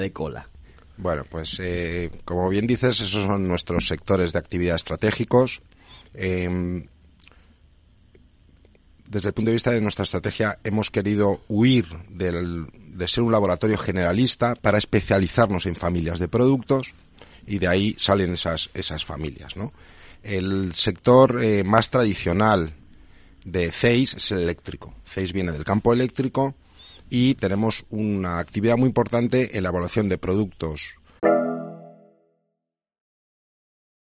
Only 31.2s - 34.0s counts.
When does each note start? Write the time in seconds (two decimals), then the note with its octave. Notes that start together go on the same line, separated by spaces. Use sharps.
31.23 E3 G#3 B3 D5 E5 F5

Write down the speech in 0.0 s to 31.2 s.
de cola. Bueno, pues eh, como bien dices, esos son nuestros sectores de actividad estratégicos. Em, desde el punto de vista de nuestra estrategia, hemos querido huir del, de ser un laboratorio generalista para especializarnos en familias de productos y de ahí salen esas, esas familias, ¿no? El sector eh, más tradicional de CEIS es el eléctrico. CEIS viene del campo eléctrico y tenemos una actividad muy importante en la evaluación de productos